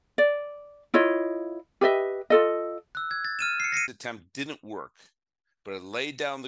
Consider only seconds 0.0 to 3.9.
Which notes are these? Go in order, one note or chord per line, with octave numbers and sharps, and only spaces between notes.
D5
E4 F4 C#5 D#5
G4 B4 D#5 E5
F4 A4 D#5
E6 F#6
G#6
A6
F6 D#7 E7
C7 C#7
A#6 C7 C#7 D#7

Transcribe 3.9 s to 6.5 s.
attempt didn't work, but it laid down the